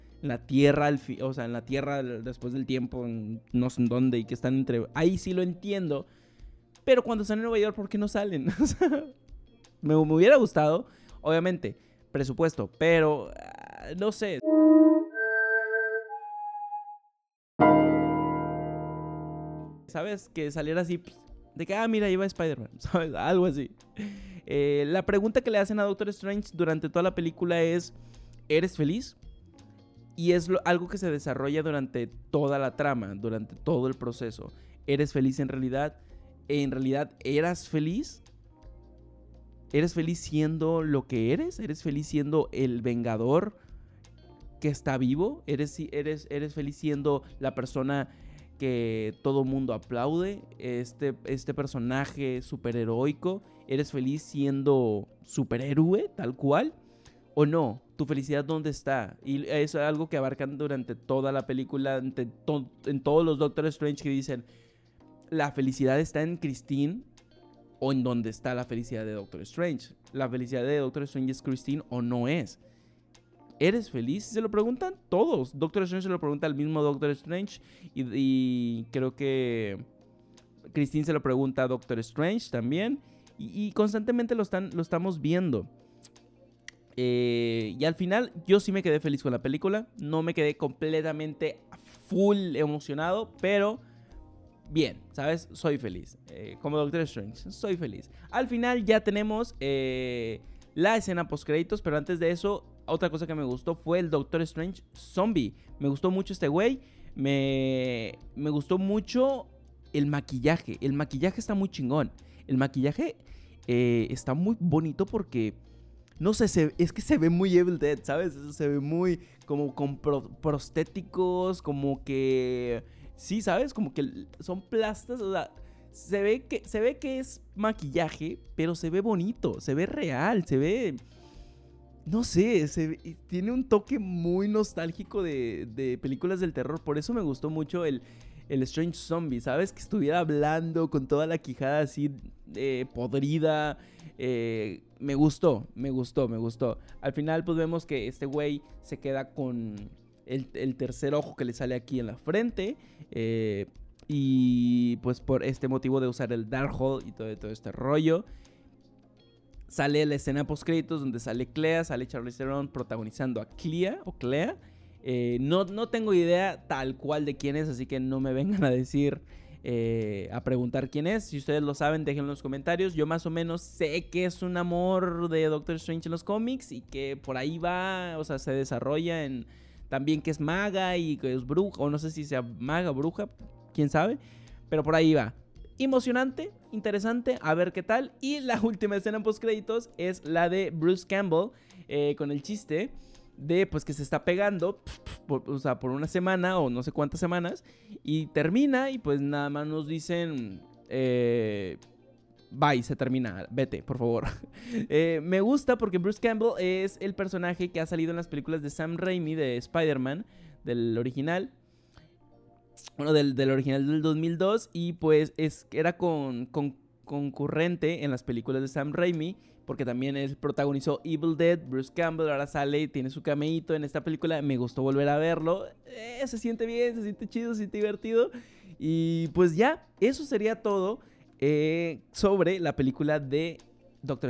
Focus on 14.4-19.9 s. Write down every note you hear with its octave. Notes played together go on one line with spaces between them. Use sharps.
D#4 E4 G#4 D#5
A4 E5 G6
G#5
D#1 G#3 D#4 A#4 F5 B5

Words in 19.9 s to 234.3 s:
¿sabes? Que saliera así, pues, de que, ah, mira, iba Spider-Man, ¿sabes? Algo así. Eh, la pregunta que le hacen a Doctor Strange durante toda la película es, ¿eres feliz? Y es algo que se desarrolla durante toda la trama, durante todo el proceso. ¿Eres feliz en realidad? ¿En realidad eras feliz? ¿Eres feliz siendo lo que eres? ¿Eres feliz siendo el vengador que está vivo? ¿Eres, eres, eres feliz siendo la persona que todo mundo aplaude? Este, este personaje superheroico. ¿Eres feliz siendo superhéroe tal cual? ¿O no? ¿Tu felicidad dónde está? Y eso es algo que abarcan durante toda la película, en, en todos los Doctor Strange que dicen, la felicidad está en Christine o en dónde está la felicidad de Doctor Strange. La felicidad de Doctor Strange es Christine o no es. ¿Eres feliz? Se lo preguntan todos. Doctor Strange se lo pregunta al mismo Doctor Strange y, creo que Christine se lo pregunta a Doctor Strange también. Y, constantemente lo, están, lo estamos viendo. Eh, y al final yo sí me quedé feliz con la película. No me quedé completamente full emocionado, pero bien, ¿sabes? Soy feliz. Eh, como Doctor Strange, soy feliz. Al final ya tenemos eh, la escena post créditos, pero antes de eso, otra cosa que me gustó fue el Doctor Strange zombie. Me gustó mucho este güey. Me, me gustó mucho el maquillaje. El maquillaje está muy chingón. El maquillaje eh, está muy bonito porque... No sé, es que se ve muy Evil Dead, ¿sabes? Se ve muy como con prostéticos, como que sí, ¿sabes? Como que son plastas, o sea, se ve que, se ve que es maquillaje, pero se ve bonito, se ve real, se ve... No sé, tiene un toque muy nostálgico de, películas del terror. Por eso me gustó mucho el, Strange Zombie, ¿sabes? Que estuviera hablando con toda la quijada así eh, podrida. Eh, me gustó, me gustó, me gustó. Al final pues vemos que este güey se queda con el, tercer ojo que le sale aquí en la frente. Eh, y pues por este motivo de usar el Darkhold y todo este rollo. Sale la escena post créditos donde sale Clea, sale Charlie Theron protagonizando a Clea o Clea. Eh, no, no tengo idea tal cual de quién es, así que no me vengan a decir, eh, a preguntar quién es. Si ustedes lo saben, déjenlo en los comentarios. Yo más o menos sé que es un amor de Doctor Strange en los cómics y que por ahí va, o sea, se desarrolla en también que es maga y que es bruja, o no sé si sea maga, bruja, quién sabe, pero por ahí va. Emocionante, interesante, a ver qué tal. Y la última escena en post créditos es la de Bruce Campbell eh, con el chiste de pues que se está pegando, por, o sea, por una semana o no sé cuántas semanas, y termina y pues nada más nos dicen, eh, bye, se termina, vete, por favor. Eh, me gusta porque Bruce Campbell es el personaje que ha salido en las películas de Sam Raimi, de Spider-Man, del original. Bueno, del, original del 2002 y pues es, era con, con concurrente en las películas de Sam Raimi, porque también él protagonizó Evil Dead, Bruce Campbell ahora sale tiene su cameíto en esta película, me gustó volver a verlo, eh, se siente bien, se siente chido, se siente divertido, y pues ya, eso sería todo eh, sobre la película de Doctor